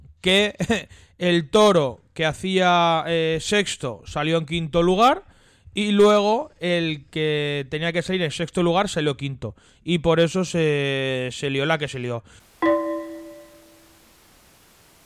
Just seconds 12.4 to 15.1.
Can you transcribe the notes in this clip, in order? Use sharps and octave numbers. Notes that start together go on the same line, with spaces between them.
E4 D5